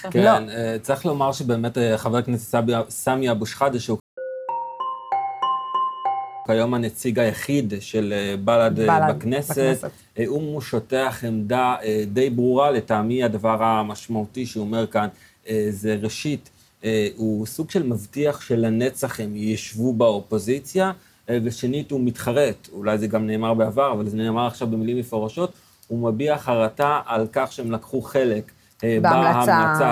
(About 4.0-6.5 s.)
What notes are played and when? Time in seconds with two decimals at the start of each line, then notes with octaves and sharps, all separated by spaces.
4.17 C5
4.49 A#5
4.80 C6
5.12 G5
5.42 C6
5.75 C6
6.05 G5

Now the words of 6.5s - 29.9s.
כיום הנציג היחיד של בל"ד אה, בל"ד בכנסת, הוא שוטח עמדה די ברורה, לטעמי הדבר המשמעותי שהוא אומר כאן, זה ראשית, הוא סוג של מבטיח שלנצח הם ישבו באופוזיציה, אה, ושנית, הוא מתחרט, אולי זה גם נאמר בעבר, אבל זה נאמר עכשיו במילים מפורשות, הוא מביע חרטה על כך שהם לקחו חלק. אה, בהמלצה